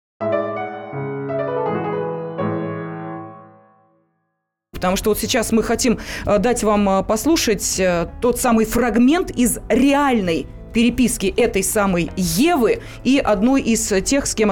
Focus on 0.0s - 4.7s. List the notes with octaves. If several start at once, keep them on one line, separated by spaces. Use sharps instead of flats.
A2 G#3 E5
D5
F#5
C#3 G#3
E5
D5
B4
A4
A2 E3 G#3 G#4
F#4
G#4
B4
A2 E3 G#3 C#5